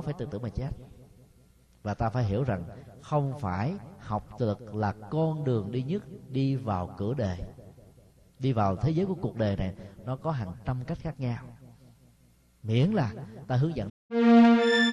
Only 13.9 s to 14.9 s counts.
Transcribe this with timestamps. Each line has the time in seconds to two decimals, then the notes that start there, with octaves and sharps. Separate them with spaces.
14.10 A#3
14.57 A6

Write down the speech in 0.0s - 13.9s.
phải tự tử mà chết. Và ta phải hiểu rằng không phải học lực là con đường đi nhất đi vào cửa đề đi vào thế giới của cuộc đời này, nó có hàng trăm cách khác nhau. Miễn là ta hướng dẫn